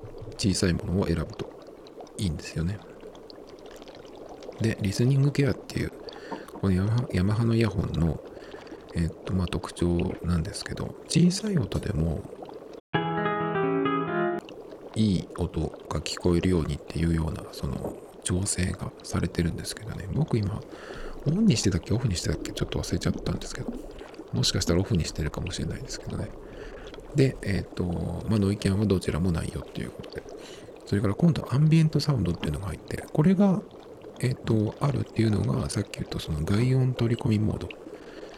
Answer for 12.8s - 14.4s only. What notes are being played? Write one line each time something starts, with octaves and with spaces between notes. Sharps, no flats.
E3 G#4
G#3
G#4
E3
G4
C#4
E3 G#4
G#3 F4